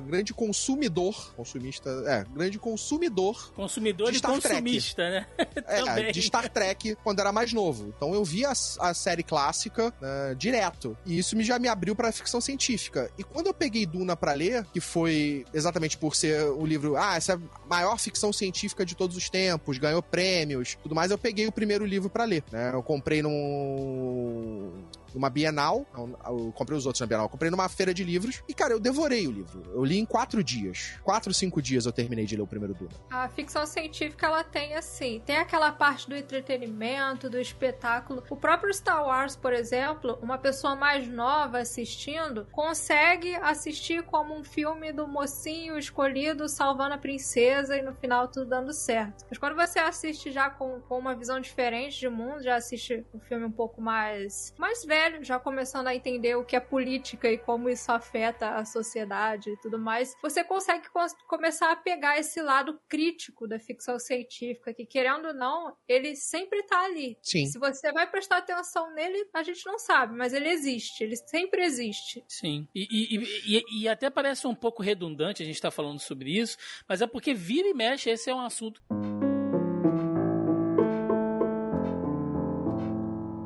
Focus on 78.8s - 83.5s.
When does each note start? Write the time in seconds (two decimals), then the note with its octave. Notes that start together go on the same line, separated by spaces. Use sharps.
78.90 G#2
79.22 C#4
79.53 F3
79.84 E3
80.16 A1
80.47 E3
80.78 A3
81.10 A3
81.41 A3
81.72 F1
82.03 D3
82.35 F1
82.66 A2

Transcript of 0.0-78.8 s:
Grande consumidor, consumista, é, grande consumidor Consumidor De Star Trek. consumista, né? é, Também. de Star Trek quando era mais novo. Então eu via a, a série clássica né, direto. E isso me, já me abriu pra ficção científica. E quando eu peguei Duna pra ler, que foi exatamente por ser o livro, ah, essa é a maior ficção científica de todos os tempos, ganhou prêmios, tudo mais, eu peguei o primeiro livro pra ler. Né? Eu comprei num numa Bienal. não, Eu comprei os outros na Bienal. Eu comprei numa feira de livros. E, cara, eu devorei o livro. Eu li em quatro dias. Quatro, cinco dias eu terminei de ler o primeiro Duna. A ficção científica ela tem assim, tem aquela parte do entretenimento, do espetáculo. O próprio Star Wars, por exemplo, uma pessoa mais nova assistindo consegue assistir como um filme do mocinho escolhido salvando a princesa e no final tudo dando certo. Mas quando você assiste já com, com uma visão diferente de mundo, já assiste um filme um pouco mais mais velho velho, já começando a entender o que é política e como isso afeta a sociedade e tudo mais, você consegue começar a pegar esse lado crítico da ficção científica, que querendo ou não, ele sempre tá ali. Sim. Se você vai prestar atenção nele, a gente não sabe, mas ele existe, ele sempre existe. Sim. E, e, e, e até parece um pouco redundante a gente estar tá falando sobre isso, mas é porque vira e mexe, esse é um assunto